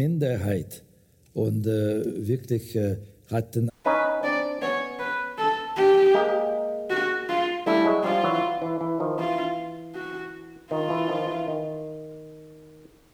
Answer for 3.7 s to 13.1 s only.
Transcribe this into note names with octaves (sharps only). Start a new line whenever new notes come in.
C#4 D#4 B4
C4 D4 D5
B3 C#4 C#5
B4
A4
G4
G#3 A#3
F#4
F4
G3 A3 E4
F#3 G#3
F3 G3 F4
E3 F#3
E3
E3
D#3 F3
E3 F4
F#4
D#3 F4
E3
D#3 F3
E3
D#3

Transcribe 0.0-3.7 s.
Minderheit und äh, wirklich äh, hatten